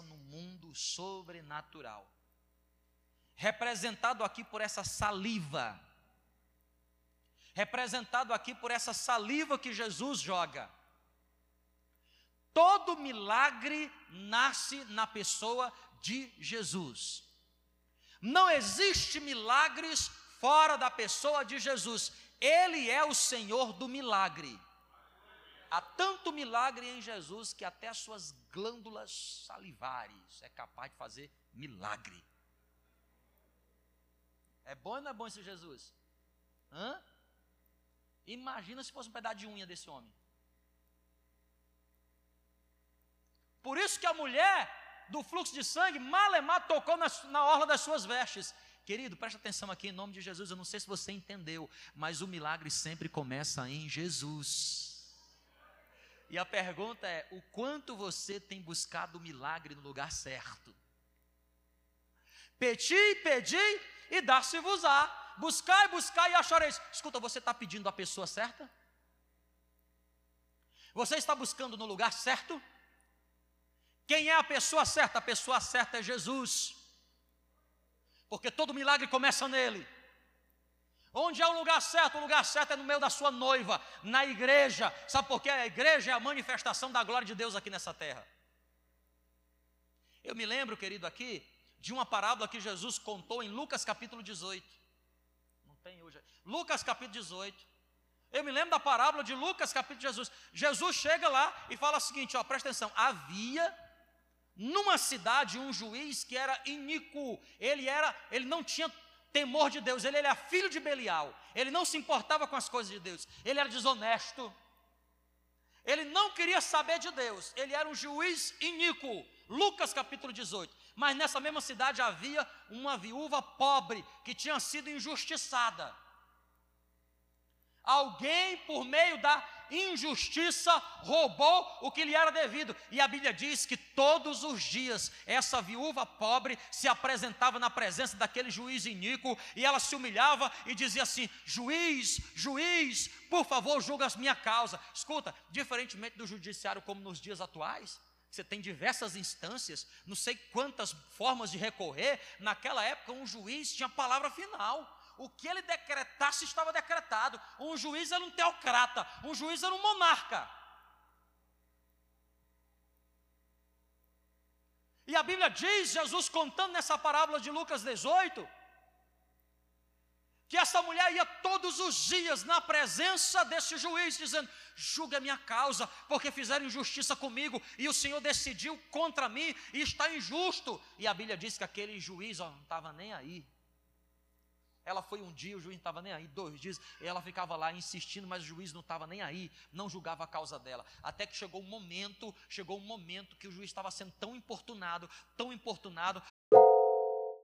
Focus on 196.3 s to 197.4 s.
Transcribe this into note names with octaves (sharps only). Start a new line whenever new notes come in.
A4 B4 C5 F5 F#5 A#5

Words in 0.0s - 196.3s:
no mundo sobrenatural. Representado aqui por essa saliva. Representado aqui por essa saliva que Jesus joga. Todo milagre nasce na pessoa de Jesus. Não existe milagres fora da pessoa de Jesus. Ele é o Senhor do milagre. Há tanto milagre em Jesus que até as suas glândulas salivares é capaz de fazer milagre. É bom ou não é bom esse Jesus? Hã? Imagina se fosse um pedaço de unha desse homem. Por isso que a mulher do fluxo de sangue, malemar, tocou na, na orla das suas vestes. Querido, preste atenção aqui em nome de Jesus. Eu não sei se você entendeu, mas o milagre sempre começa em Jesus. E a pergunta é: o quanto você tem buscado o milagre no lugar certo? Pedi, pedi e dá-se-vos-á. Buscai, buscai e achareis. Escuta, você está pedindo a pessoa certa? Você está buscando no lugar certo? Quem é a pessoa certa? A pessoa certa é Jesus. Porque todo milagre começa nele. Onde é o lugar certo? O lugar certo é no meio da sua noiva, na igreja. Sabe por quê? A igreja é a manifestação da glória de Deus aqui nessa terra. Eu me lembro, querido, aqui, de uma parábola que Jesus contou em Lucas capítulo 18. Não tem hoje. Lucas capítulo 18. Eu me lembro da parábola de Lucas capítulo de Jesus. Jesus chega lá e fala o seguinte, ó, presta atenção. Havia numa cidade um juiz que era iníquo. Ele era, ele não tinha temor de Deus. Ele era filho de Belial. Ele não se importava com as coisas de Deus. Ele era desonesto. Ele não queria saber de Deus. Ele era um juiz iníquo. Lucas capítulo 18. Mas nessa mesma cidade havia uma viúva pobre que tinha sido injustiçada. Alguém, por meio da injustiça, roubou o que lhe era devido. E a Bíblia diz que todos os dias essa viúva pobre se apresentava na presença daquele juiz iníquo e ela se humilhava e dizia assim: Juiz, juiz, por favor, julga a minha causa. Escuta, diferentemente do judiciário como nos dias atuais, você tem diversas instâncias, não sei quantas formas de recorrer. Naquela época, um juiz tinha palavra final o que ele decretasse estava decretado. Um juiz era um teocrata, um juiz era um monarca. E a Bíblia diz, Jesus contando nessa parábola de Lucas 18, que essa mulher ia todos os dias na presença desse juiz, dizendo: julga a minha causa, porque fizeram injustiça comigo, e o Senhor decidiu contra mim, e está injusto. E a Bíblia diz que aquele juiz ó, não estava nem aí. Ela foi um dia, o juiz não estava nem aí, dois dias, ela ficava lá insistindo, mas o juiz não estava nem aí, não julgava a causa dela. Até que chegou um momento, chegou um momento que o juiz estava sendo tão importunado, tão importunado.